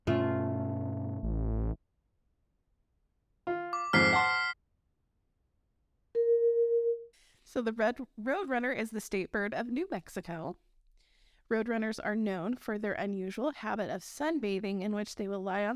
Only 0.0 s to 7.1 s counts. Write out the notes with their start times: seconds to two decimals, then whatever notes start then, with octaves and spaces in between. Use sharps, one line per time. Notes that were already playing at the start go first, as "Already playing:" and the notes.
0.07 G2 B2 A3 C#4 F4
1.23 A1
3.47 F4
3.73 D6
3.93 F2 G#2 F3 F6 B6 C7
4.13 F#5 A5 C6
6.15 A#4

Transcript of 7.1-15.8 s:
So the greater roadrunner is the state bird of New Mexico. Roadrunners are known for their unusual habit of sunbathing, in which they will lie on